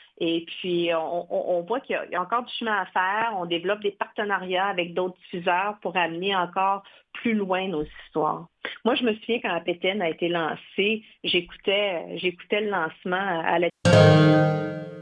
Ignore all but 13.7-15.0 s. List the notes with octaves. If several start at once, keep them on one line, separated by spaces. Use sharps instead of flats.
F3
D#3